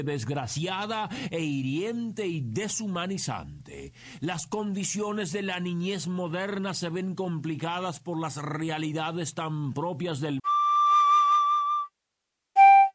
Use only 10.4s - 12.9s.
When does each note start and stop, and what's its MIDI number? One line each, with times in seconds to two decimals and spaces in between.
10.45 11.81 86
12.57 12.82 79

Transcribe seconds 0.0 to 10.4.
desgraciada e hiriente y deshumanizante. Las condiciones de la niñez moderna se ven complicadas por las realidades tan propias del